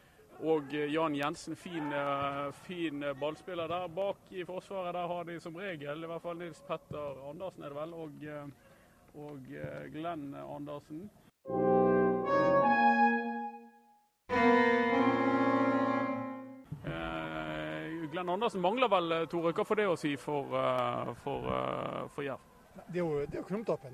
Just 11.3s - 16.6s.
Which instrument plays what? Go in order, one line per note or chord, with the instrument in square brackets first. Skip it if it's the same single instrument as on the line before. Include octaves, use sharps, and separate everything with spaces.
[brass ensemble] B1 E3 G4 C5
F#1 F2 C3 D#4 C#5
A#3 G#5
[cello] A#3 B3
[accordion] A#2 C#4 [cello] C4